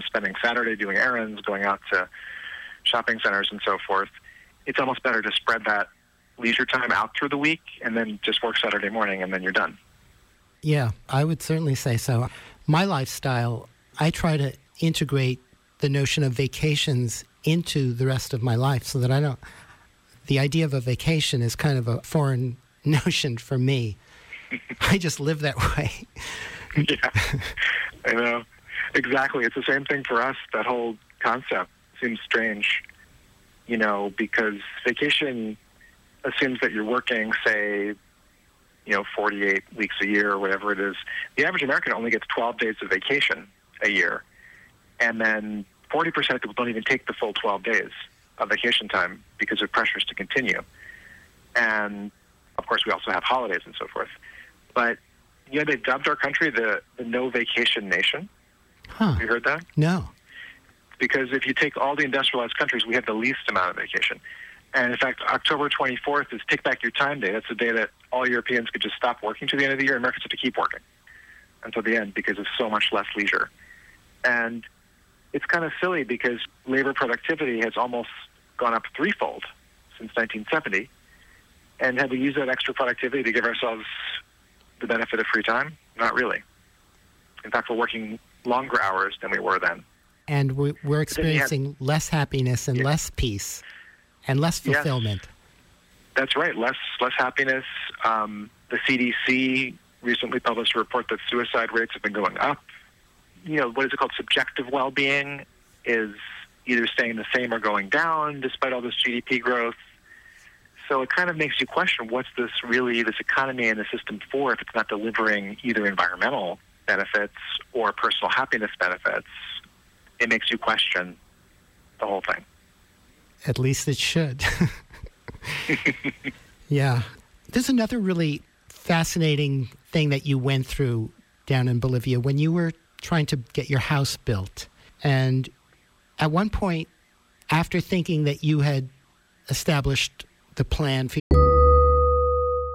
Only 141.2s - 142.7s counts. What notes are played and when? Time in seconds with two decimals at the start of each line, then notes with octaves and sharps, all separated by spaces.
141.31 D2 B4 D#6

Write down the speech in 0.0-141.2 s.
spending Saturday doing errands, going out to shopping centers and so forth, it's almost better to spread that leisure time out through the week and then just work Saturday morning and then you're done. Yeah, I would certainly say so. My lifestyle, I try to integrate the notion of vacations into the rest of my life so that I don't. The idea of a vacation is kind of a foreign notion for me. I just live that way. yeah, I know. Exactly. It's the same thing for us. That whole concept seems strange, you know, because vacation assumes that you're working, say, you know, 48 weeks a year or whatever it is. The average American only gets 12 days of vacation a year. And then 40% of people don't even take the full 12 days of vacation time because of pressures to continue. And of course, we also have holidays and so forth. But, you know, they've dubbed our country the, the no vacation nation. Huh. Have you heard that? No. Because if you take all the industrialized countries, we have the least amount of vacation. And in fact, October 24th is Take Back Your Time Day. That's the day that all Europeans could just stop working to the end of the year. Americans have to keep working until the end because of so much less leisure. And it's kind of silly because labor productivity has almost gone up threefold since 1970. And have we used that extra productivity to give ourselves the benefit of free time? Not really. In fact, we're working longer hours than we were then. And we, we're then you have- experiencing less happiness and Yeah. less peace and less Yes. fulfillment. That's right. Less less happiness. Um, the CDC recently published a report that suicide rates have been going up. You know, what is it called? Subjective well-being is either staying the same or going down despite all this GDP growth. So it kind of makes you question what's this really this economy and the system for if it's not delivering either environmental benefits or personal happiness benefits. It makes you question the whole thing. At least it should. yeah. There's another really fascinating thing that you went through down in Bolivia when you were trying to get your house built. And at one point, after thinking that you had established the plan for